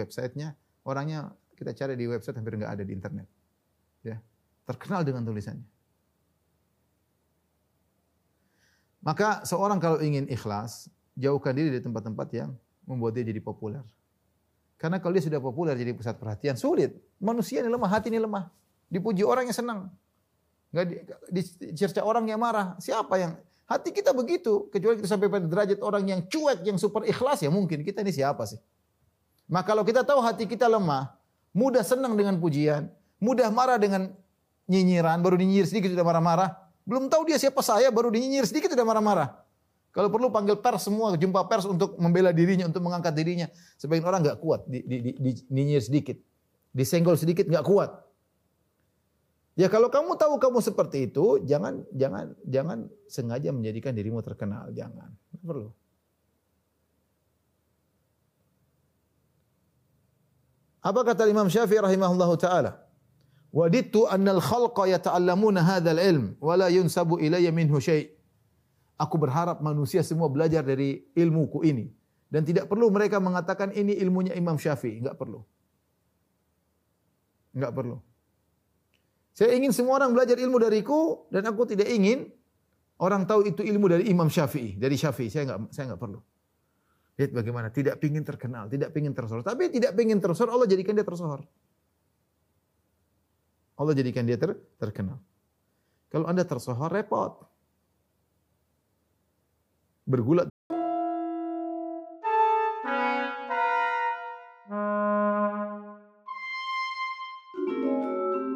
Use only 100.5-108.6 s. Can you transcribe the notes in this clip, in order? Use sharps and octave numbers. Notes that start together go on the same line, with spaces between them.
E4 F5
G#4 A4 A5
B3 C#4
B4 F5 A#5
G#3
C6
D4 F4 F#4
A3 C4 C#4 E4 G#4 A#4
C#5 D#5 G#5
A3 F#4 C#5 E6
A3 C4 G4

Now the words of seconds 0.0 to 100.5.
websitenya. Orangnya kita cari di website hampir nggak ada di internet. Ya, terkenal dengan tulisannya. Maka seorang kalau ingin ikhlas, jauhkan diri dari tempat-tempat yang membuat dia jadi populer. Karena kalau dia sudah populer jadi pusat perhatian, sulit. Manusia ini lemah, hati ini lemah. Dipuji orang yang senang. Enggak di, dicerca orang yang marah. Siapa yang hati kita begitu, kecuali kita sampai pada derajat orang yang cuek, yang super ikhlas ya mungkin kita ini siapa sih? Maka kalau kita tahu hati kita lemah, mudah senang dengan pujian, mudah marah dengan nyinyiran, baru nyinyir sedikit sudah marah-marah, belum tahu dia siapa saya, baru dinyinyir sedikit sudah marah-marah. Kalau perlu panggil pers semua, jumpa pers untuk membela dirinya, untuk mengangkat dirinya. Sebagian orang nggak kuat, di, di, di, di, dinyinyir sedikit. Disenggol sedikit nggak kuat. Ya kalau kamu tahu kamu seperti itu, jangan jangan jangan sengaja menjadikan dirimu terkenal, jangan. Nggak perlu. Apa kata Imam Syafi'i rahimahullahu taala? Wadittu annal khalqa yata'allamuna hadzal ilm wa la yunsabu ilayya minhu syai'. Aku berharap manusia semua belajar dari ilmuku ini dan tidak perlu mereka mengatakan ini ilmunya Imam Syafi'i, enggak perlu. Enggak perlu. Saya ingin semua orang belajar ilmu dariku dan aku tidak ingin orang tahu itu ilmu dari Imam Syafi'i, dari Syafi'i. Saya enggak saya enggak perlu. Lihat bagaimana, tidak pingin terkenal, tidak pingin tersohor. Tapi tidak pingin tersohor, Allah jadikan dia tersohor. Allah jadikan dia ter, terkenal. Kalau Anda tersohor, repot. Bergulat